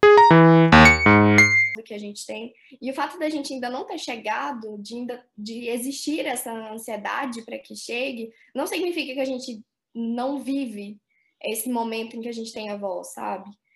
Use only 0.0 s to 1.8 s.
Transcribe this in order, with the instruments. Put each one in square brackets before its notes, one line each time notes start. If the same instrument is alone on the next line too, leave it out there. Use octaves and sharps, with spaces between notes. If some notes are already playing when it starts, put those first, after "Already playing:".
[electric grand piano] G#4
A#5
E3
D#2
C#7
G#2
C7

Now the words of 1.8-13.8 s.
do que a gente tem. E o fato da gente ainda não ter chegado, de, ainda, de existir essa ansiedade para que chegue, não significa que a gente não vive esse momento em que a gente tem a voz, sabe?